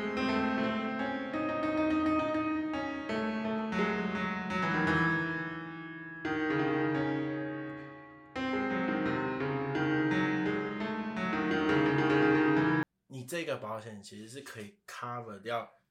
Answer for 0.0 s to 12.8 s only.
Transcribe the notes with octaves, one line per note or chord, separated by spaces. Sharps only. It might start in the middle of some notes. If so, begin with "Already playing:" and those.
Already playing: G#3 A3 C4
C4
A3
A3
C4
C#4
D#4
D#4
D#4
D#4
D#4
D#4
D#4
D#4
C#4
A3
A3
F#3
G#3
F#3
F#3
E3
D#3
E3
D#3
C#3
D#3
C#4
C4
G#3
F#3
D#3
C3
C#3
D#3
F#3
G#3
A3
F#3
D#3
D#3
C#3
C#3
D#3
C#3
D#3
C#3
E3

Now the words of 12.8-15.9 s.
你这个保险其实是可以 cover 掉